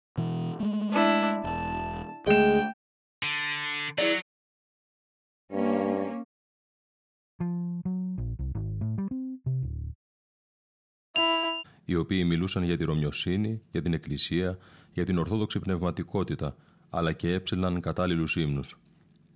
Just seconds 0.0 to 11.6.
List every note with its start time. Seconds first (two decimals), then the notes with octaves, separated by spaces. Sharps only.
0.18 B2 E3
0.60 G#3 A3
0.92 D4 E4
1.44 E1 A5
2.26 D2 G#3 A3 G5 E7
3.23 D3
3.98 F#3 E4 G#4 D5
5.52 G2 A#3 C#4
7.40 F3
7.85 F#3
8.18 A#1
8.39 C2
8.55 G#1
8.81 A2
8.98 G3
9.11 C4
9.46 C3
9.63 D1
11.16 E4 F7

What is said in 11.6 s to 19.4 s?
οι οποίοι μιλούσαν για τη Ρωμιοσύνη, για την Εκκλησία, για την Ορθόδοξη πνευματικότητα, αλλά και έψελναν κατάλληλους ύμνους.